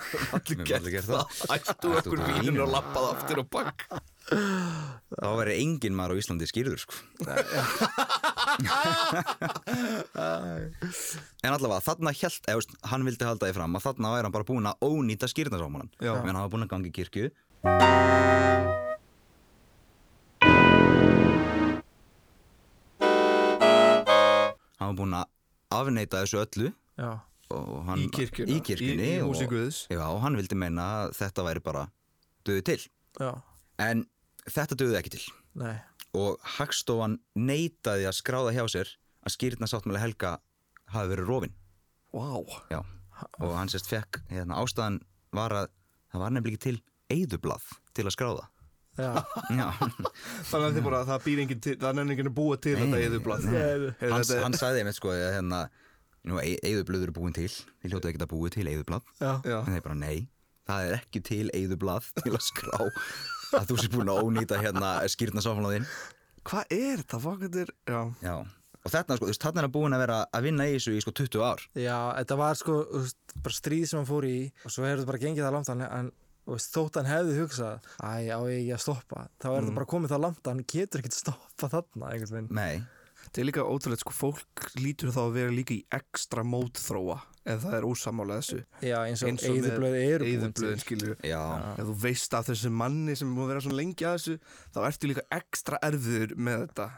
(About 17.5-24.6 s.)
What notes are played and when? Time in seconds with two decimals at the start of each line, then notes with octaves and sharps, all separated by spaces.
17.64 F#2 F#4 D#5 G5
17.80 C3 B3 A#5
20.42 F1 E2 A2 D#4 B4
23.01 G3 A3 D#4 F#4 B4
23.60 A#2 G#3 D4 E5
24.07 G#2 C5 C#5 D#5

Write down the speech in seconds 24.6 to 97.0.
hann var búinn að afneita þessu öllu. Og hann, Í kirkjuna. í kirkjunni Í- í og- húsi Guðs. Já, og hann vildi meina að þetta væri bara döðu til. Já, en þetta döði ekki til. Nei. Og Hagstofan neitaði að skráða hjá sér að skýrnasáttmáli Helga hafi verið rofin Vá. Já, og hann sérst fekk hérna, ástæðan var að það var nefnilega til eyðublað til að skráða Já, Já, Þannig að þið bara, það býr enginn til, það er enginn að búa til Nei, þetta nei. hann, hann sagði einmitt sko að hérna, nú, eyðublöð eru búin til. Þið hljótaðu ekki að búið til Já, en þeir bara nei, það er ekki til eyðublað til að skrá að þú sé búin að ónýta hérna skýrna sáfólaðinn hvað er þetta? Og þetta sko, þú veist, þarna er hann búin að vera að vinna í þessu í sko 20 ár. Já, þetta var sko þú veist, bara stríð sem hann fór í og svo er þetta bara gengið það langt hann en veist, þótt hann hefði hugsað æ, á ég ekki að stoppa þá er þetta bara komið það langt að hann getur ekkert stoppa þarna einhvern veginn. Nei, Það er líka ótrúlega, sko, fólk lítur þá að vera líka í ekstra mótþróa ef það er ósamála þessu. Já, eins og Eins og eyðublöð eru til. skilur já, Ef þú veist af þessu manni sem múið vera svona lengi að þessu þá ertu líka ekstra erfiður með þetta.